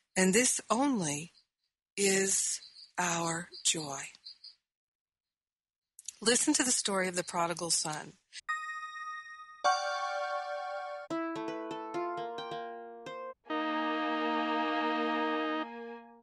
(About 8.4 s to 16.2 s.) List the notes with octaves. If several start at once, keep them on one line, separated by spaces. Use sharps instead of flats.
D#6 A#6
D5 F#5 G5 C#6 F6 G6
E4
A3
B4
A4
F4
A#3
G5
A#3
C5
A#3 D#4 G#5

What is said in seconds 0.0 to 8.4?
and this only, is our joy. Listen to the story of the prodigal son